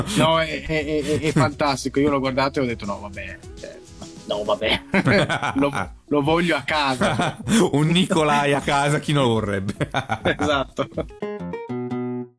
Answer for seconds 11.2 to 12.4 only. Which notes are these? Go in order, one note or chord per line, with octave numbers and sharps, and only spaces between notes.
G#3
F2
A#4
B2
B2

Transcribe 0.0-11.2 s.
No, è, è- è- è fantastico. Io l'ho guardato e ho detto: no, vabbè. cioè, no, vabbè. lo, lo voglio a casa. Un Nikolai a casa, chi non lo vorrebbe? esatto.